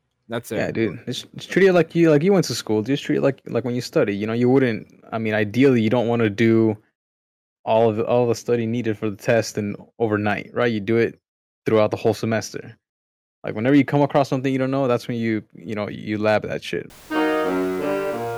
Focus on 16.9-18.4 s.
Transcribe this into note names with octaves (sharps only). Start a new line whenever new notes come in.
F#3 A#3 D#4
F#2
D3 G3
A#2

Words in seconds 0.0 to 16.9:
That's it. Yeah, dude. Just, just treat it like you like you went to school. Just treat it like like when you study. You know, you wouldn't. I mean, ideally, you don't want to do all of the, all the study needed for the test and overnight, right? You do it throughout the whole semester. Like whenever you come across something you don't know, that's when you you know you lab that shit.